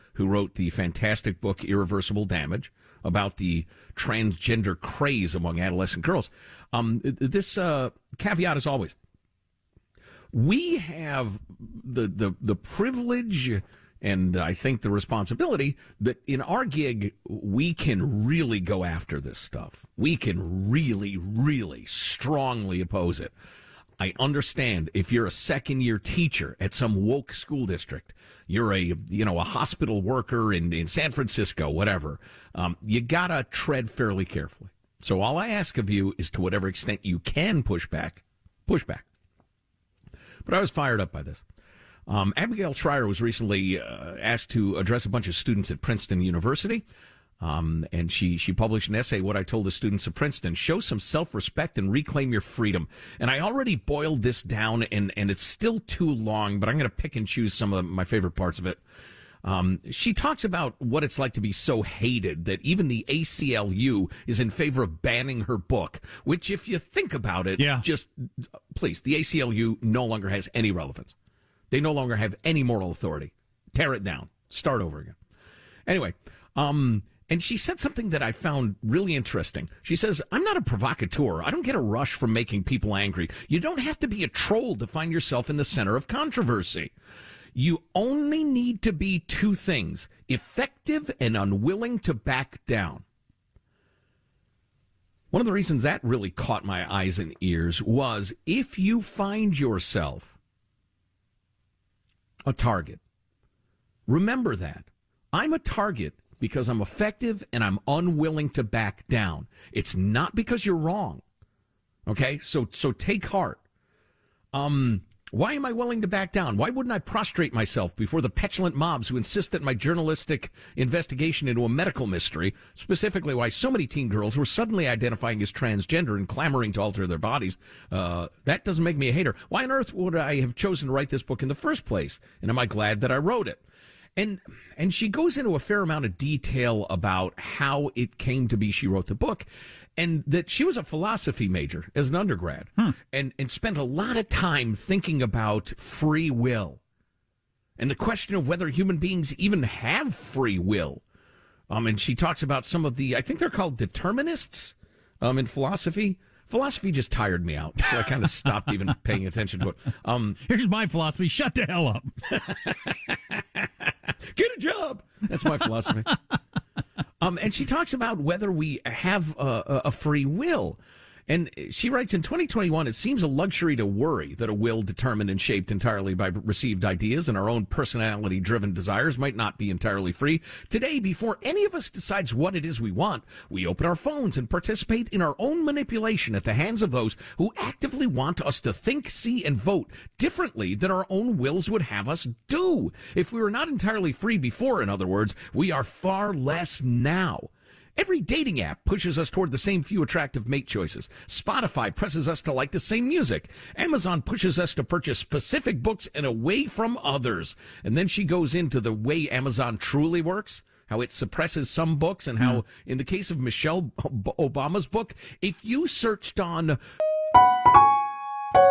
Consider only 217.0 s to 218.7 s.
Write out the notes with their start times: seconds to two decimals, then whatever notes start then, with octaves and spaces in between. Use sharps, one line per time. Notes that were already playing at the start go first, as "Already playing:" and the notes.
Already playing: D#5
217.34 F#5 B5
217.66 B5
217.74 G#5 C#6
218.55 C#5 F#5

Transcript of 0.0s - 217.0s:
who wrote the fantastic book Irreversible Damage about the transgender craze among adolescent girls. Um, this uh, caveat is always we have the the the privilege and I think the responsibility that in our gig, we can really go after this stuff. We can really, really strongly oppose it. I understand if you're a second year teacher at some woke school district, you're a, you know, a hospital worker in, in San Francisco, whatever. Um, you gotta tread fairly carefully. So all I ask of you is to whatever extent you can push back, push back. But I was fired up by this. Um, Abigail Shrier was recently uh, asked to address a bunch of students at Princeton University. Um, and she, she published an essay, What I Told the Students of Princeton. Show some self-respect and reclaim your freedom. And I already boiled this down and, and it's still too long, but I'm going to pick and choose some of my favorite parts of it. Um, she talks about what it's like to be so hated that even the ACLU is in favor of banning her book, which if you think about it, Yeah. just please, the ACLU no longer has any relevance. They no longer have any moral authority. Tear it down. Start over again. Anyway, um, and she said something that I found really interesting. She says, I'm not a provocateur. I don't get a rush from making people angry. You don't have to be a troll to find yourself in the center of controversy. You only need to be two things effective and unwilling to back down. One of the reasons that really caught my eyes and ears was if you find yourself a target, remember that. I'm a target because I'm effective and I'm unwilling to back down. It's not because you're wrong. Okay? So so take heart. Um why am I willing to back down? Why wouldn't I prostrate myself before the petulant mobs who insist that my journalistic investigation into a medical mystery, specifically why so many teen girls were suddenly identifying as transgender and clamoring to alter their bodies, uh, that doesn't make me a hater. Why on earth would I have chosen to write this book in the first place? And am I glad that I wrote it? And and she goes into a fair amount of detail about how it came to be she wrote the book and that she was a philosophy major as an undergrad and and spent a lot of time thinking about free will and the question of whether human beings even have free will. Um and she talks about some of the I think they're called determinists um in philosophy. Philosophy just tired me out, so I kind of stopped even paying attention to it. Um, Here's my philosophy: shut the hell up. Get a job. That's my philosophy. um, and she talks about whether we have a, a free will. And she writes in 2021, it seems a luxury to worry that a will determined and shaped entirely by received ideas and our own personality driven desires might not be entirely free. Today, before any of us decides what it is we want, we open our phones and participate in our own manipulation at the hands of those who actively want us to think, see, and vote differently than our own wills would have us do. If we were not entirely free before, in other words, we are far less now. Every dating app pushes us toward the same few attractive mate choices. Spotify presses us to like the same music. Amazon pushes us to purchase specific books and away from others. And then she goes into the way Amazon truly works. How it suppresses some books and how, hmm. in the case of Michelle Obama's book, if you searched on